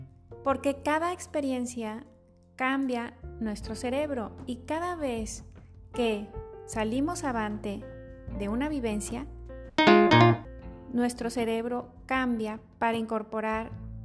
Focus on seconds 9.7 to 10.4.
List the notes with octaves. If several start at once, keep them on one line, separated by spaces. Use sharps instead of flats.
D#4
G#3 F4
A#2 D#4
F4